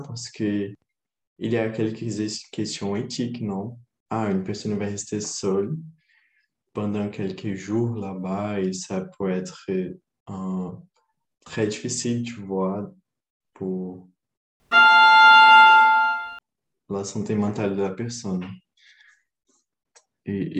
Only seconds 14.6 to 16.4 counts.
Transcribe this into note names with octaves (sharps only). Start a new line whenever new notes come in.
F5 A5